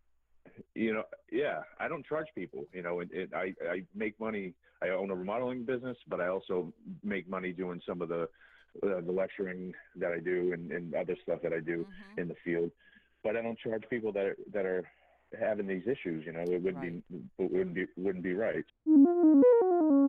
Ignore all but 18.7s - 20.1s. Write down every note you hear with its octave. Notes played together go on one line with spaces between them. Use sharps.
D#4
C#4
F4
F4
D#4
C#4
B4
A#4
F#4
F4
D#4
C#4